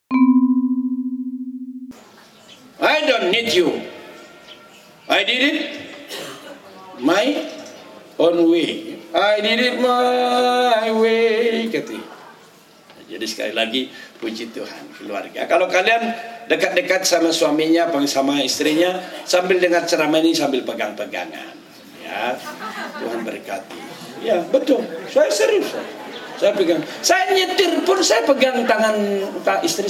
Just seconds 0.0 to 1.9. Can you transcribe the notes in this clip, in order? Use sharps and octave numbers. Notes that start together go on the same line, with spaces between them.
B3 C4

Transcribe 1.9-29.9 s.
I don't need you. I did it my own way. I did it my way kata. Jadi sekali lagi puji Tuhan keluarga. Kalau kalian dekat-dekat sama suaminya, sama istrinya, sambil dengar ceramah ini sambil pegang-pegangan, ya Tuhan berkati. Ya betul, saya serius. Saya pegang. Saya nyetir pun saya pegang tangan istri